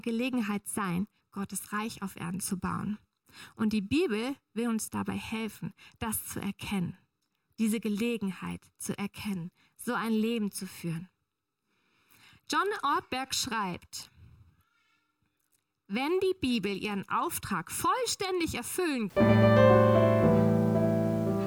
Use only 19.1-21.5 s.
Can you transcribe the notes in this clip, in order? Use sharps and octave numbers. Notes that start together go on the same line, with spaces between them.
A2 G3 D5
D5
D5
C5
F#4
E4
A2 E3 G3
E4
G3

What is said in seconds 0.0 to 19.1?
Gelegenheit sein, Gottes Reich auf Erden zu bauen. Und die Bibel will uns dabei helfen, das zu erkennen, diese Gelegenheit zu erkennen, so ein Leben zu führen. John Ortberg schreibt, wenn die Bibel ihren Auftrag vollständig erfüllen